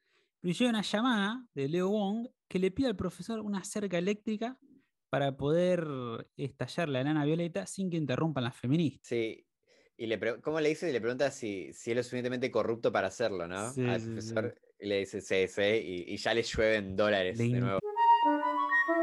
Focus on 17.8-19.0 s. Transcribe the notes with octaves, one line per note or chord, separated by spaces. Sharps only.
G#4
A#5
A#5
D4
B5
C#6
A#6
E4